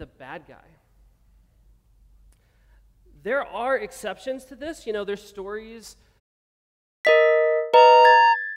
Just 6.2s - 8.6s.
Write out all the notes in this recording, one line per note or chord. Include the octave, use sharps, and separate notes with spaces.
A#4 D#5 B6
B4 D#5 A#5
G#6 A6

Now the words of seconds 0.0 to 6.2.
bad guy. There are exceptions to this. You know, there's stories